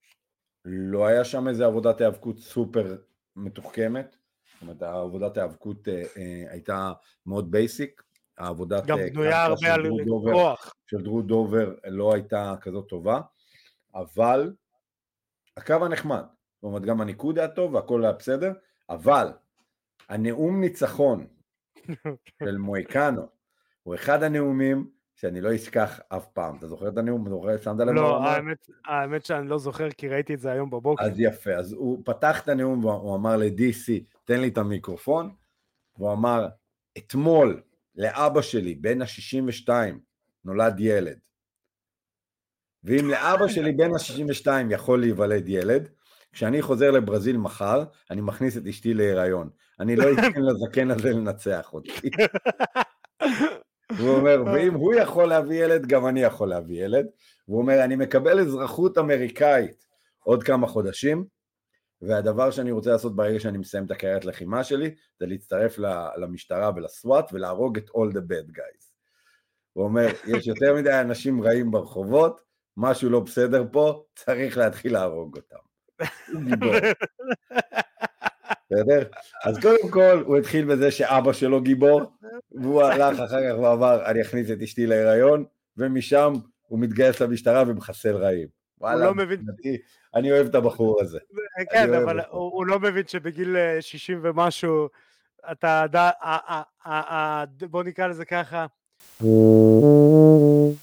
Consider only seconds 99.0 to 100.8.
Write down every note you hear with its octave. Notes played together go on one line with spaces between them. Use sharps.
A2
D3
D#3
D3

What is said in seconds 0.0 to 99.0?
לא היה שם איזה עבודת היאבקות סופר מתוחכמת, זאת אומרת עבודת ההיאבקות אה, אה, הייתה מאוד basic, העבודת גם בנויה הרבה על כוח. של דרו דובר לא הייתה כזאת טובה, אבל הקו הנחמד, זאת אומרת גם הניקוד היה טוב והכל היה בסדר, אבל הנאום ניצחון של מויקנו הוא אחד הנאומים שאני לא אשכח אף פעם. אתה זוכר את הנאום? זוכר, שמת לב? לא, האמת, האמת שאני לא זוכר כי ראיתי את זה היום בבוקר. אז יפה, אז הוא פתח את הנאום והוא אמר ל-DC, תן לי את המיקרופון, והוא אמר, אתמול לאבא שלי, בן ה-62, נולד ילד. ואם לאבא שלי בן ה-62 יכול להיוולד ילד, כשאני חוזר לברזיל מחר, אני מכניס את אשתי להיריון. אני לא אתן לזקן הזה לנצח אותי. הוא אומר, ואם הוא יכול להביא ילד, גם אני יכול להביא ילד. והוא אומר, אני מקבל אזרחות אמריקאית עוד כמה חודשים, והדבר שאני רוצה לעשות ברגע שאני מסיים את הקריירת לחימה שלי, זה להצטרף למשטרה ולסוואט ולהרוג את all the bad guys. הוא אומר, יש יותר מדי אנשים רעים ברחובות, משהו לא בסדר פה, צריך להתחיל להרוג אותם. הוא גיבור. בסדר? אז קודם כל הוא התחיל בזה שאבא שלו גיבור, והוא הלך אחר כך ואמר אני אכניס את אשתי להיריון, ומשם הוא מתגייס למשטרה ומחסל רעים. וואלה, לא מבין. אני אוהב את הבחור הזה. כן, אבל הוא לא מבין שבגיל 60 אה, ומשהו, אתה, בוא נקרא לזה ככה,